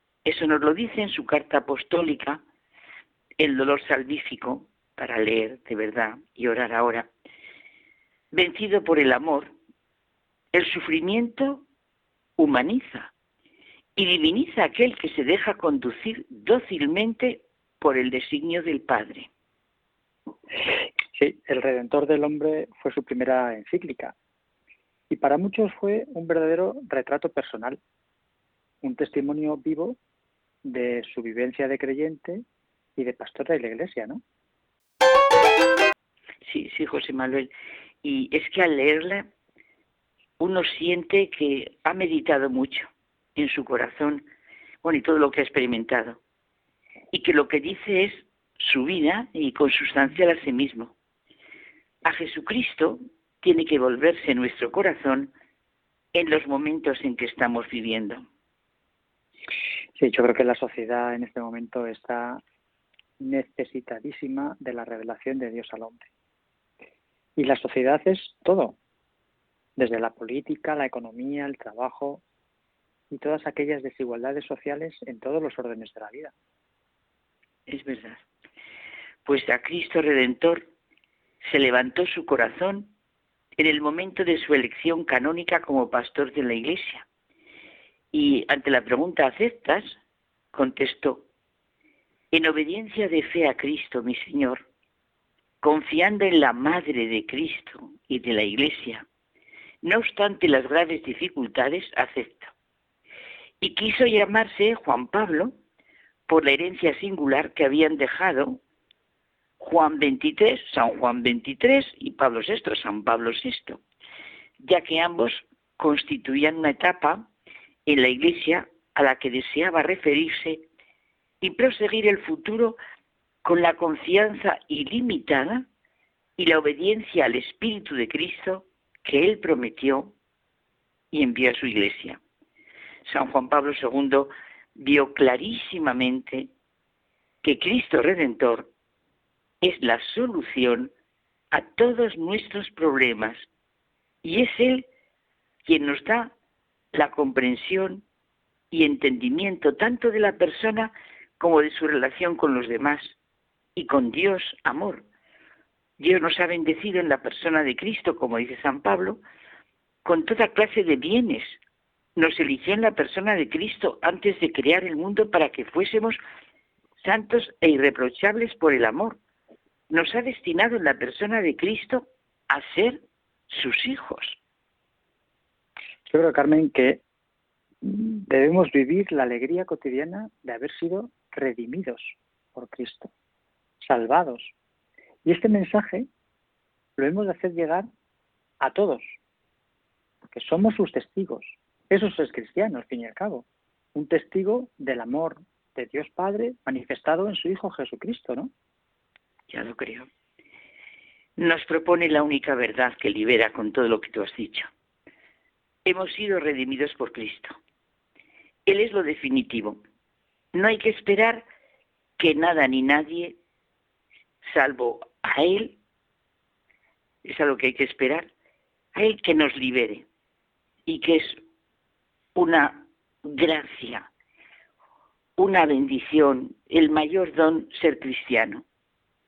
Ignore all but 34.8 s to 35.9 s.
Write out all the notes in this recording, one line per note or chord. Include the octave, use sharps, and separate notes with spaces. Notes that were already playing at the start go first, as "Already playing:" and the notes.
C5 G5 A5
C#5
B4 C#5 A5
A4 E5 G5 G#5
E4 C5 G6
F4 G4 D#5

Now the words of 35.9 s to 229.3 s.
Sí, sí, José Manuel. Y es que al leerla uno siente que ha meditado mucho en su corazón, bueno, y todo lo que ha experimentado. y que lo que dice es su vida y consustancial a sí mismo. A Jesucristo tiene que volverse nuestro corazón en los momentos en que estamos viviendo. Sí, yo creo que la sociedad en este momento está necesitadísima de la revelación de Dios al hombre. Y la sociedad es todo, desde la política, la economía, el trabajo y todas aquellas desigualdades sociales en todos los órdenes de la vida. Es verdad. Pues a Cristo Redentor se levantó su corazón en el momento de su elección canónica como pastor de la Iglesia. Y ante la pregunta ¿aceptas? contestó, en obediencia de fe a Cristo, mi Señor, confiando en la Madre de Cristo y de la Iglesia, no obstante las graves dificultades, acepta. Y quiso llamarse Juan Pablo por la herencia singular que habían dejado Juan 23, San Juan 23 y Pablo VI, San Pablo VI, ya que ambos constituían una etapa en la Iglesia a la que deseaba referirse y proseguir el futuro con la confianza ilimitada y la obediencia al Espíritu de Cristo que Él prometió y envió a su Iglesia. San Juan Pablo II vio clarísimamente que Cristo Redentor es la solución a todos nuestros problemas y es Él quien nos da la comprensión y entendimiento tanto de la persona como de su relación con los demás y con Dios, amor. Dios nos ha bendecido en la persona de Cristo, como dice San Pablo, con toda clase de bienes. Nos eligió en la persona de Cristo antes de crear el mundo para que fuésemos santos e irreprochables por el amor nos ha destinado en la persona de Cristo a ser sus hijos. Yo creo, Carmen, que debemos vivir la alegría cotidiana de haber sido redimidos por Cristo, salvados. Y este mensaje lo hemos de hacer llegar a todos, porque somos sus testigos. Eso es cristiano, al fin y al cabo. Un testigo del amor de Dios Padre manifestado en su Hijo Jesucristo, ¿no? ya lo creo. Nos propone la única verdad que libera con todo lo que tú has dicho. Hemos sido redimidos por Cristo. Él es lo definitivo. No hay que esperar que nada ni nadie, salvo a Él, es a lo que hay que esperar, a Él que nos libere y que es una gracia, una bendición, el mayor don ser cristiano.